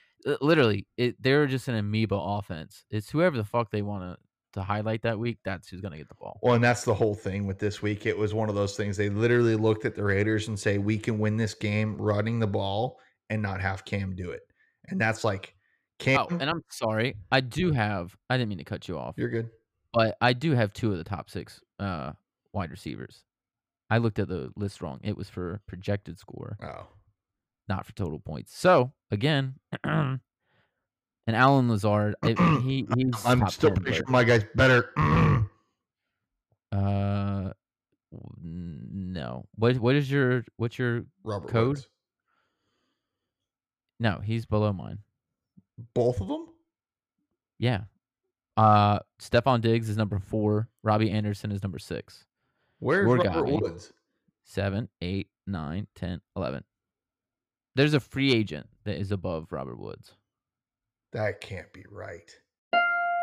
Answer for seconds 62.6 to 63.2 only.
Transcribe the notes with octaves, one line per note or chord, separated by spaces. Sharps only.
F5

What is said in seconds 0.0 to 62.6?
uh, literally, it they're just an amoeba offense. It's whoever the fuck they want to to highlight that week. That's who's gonna get the ball. Well, and that's the whole thing with this week. It was one of those things. They literally looked at the Raiders and say, "We can win this game running the ball and not have Cam do it." And that's like Cam. Oh, and I'm sorry. I do have. I didn't mean to cut you off. you're good. but I do have two of the top six uh, wide receivers. I looked at the list wrong. It was for projected score, Oh, not for total points. So again, and Allen Lazard, it- he he's I'm top still 10, pretty but, sure my guy's better. Uh, no. What what is your what's your Robert Code? Woods. no? He's below mine. Both of them. Yeah. Uh, Stefon Diggs is number four. Robbie Anderson is number six. Where's Your Robert. Woods? seven, eight, nine, 10, 11. There's a free agent that is above Robert Woods. That can't be right.